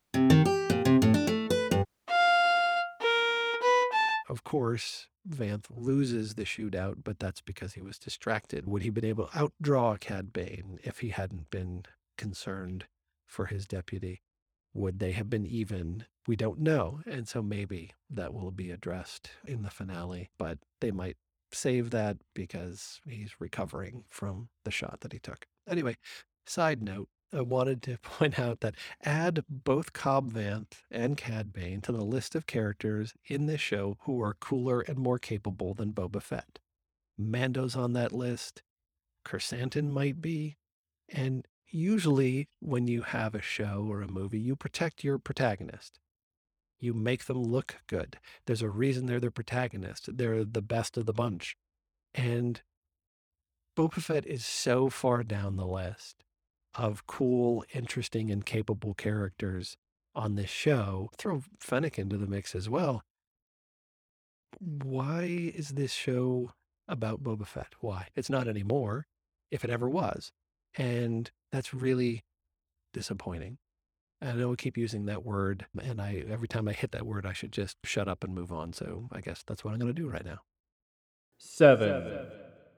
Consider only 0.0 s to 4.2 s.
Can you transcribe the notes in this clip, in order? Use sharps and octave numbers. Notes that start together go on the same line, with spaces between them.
C3
D#3
G4
A#2
C3
A2
D4
A3
B4
G2
F5
A#4
B4
A5